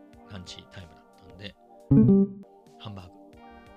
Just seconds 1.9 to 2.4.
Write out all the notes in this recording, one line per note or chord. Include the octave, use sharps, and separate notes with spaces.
C#3
A3
B2
G3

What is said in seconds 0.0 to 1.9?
ランチタイムだったんで、